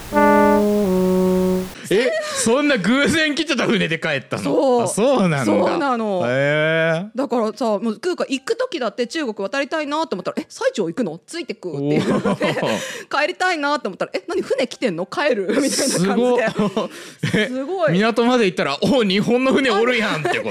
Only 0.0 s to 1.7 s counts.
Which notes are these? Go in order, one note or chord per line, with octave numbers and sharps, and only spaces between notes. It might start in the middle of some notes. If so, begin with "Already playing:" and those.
G#3 D4
F#3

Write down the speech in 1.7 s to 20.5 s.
そう。えそんな偶然来てた船で帰ったの？そう。あそうなんだ。そうなの。へえ。だからさもう空海行く時だって中国渡りたいなと思ったら「え最澄行くの？ついてく」って言う。ので帰りたいなと思ったら「え何船来てんの？帰る?」みたいすな感じで。すごい。港まで行ったらお日本の船おるやんってこと？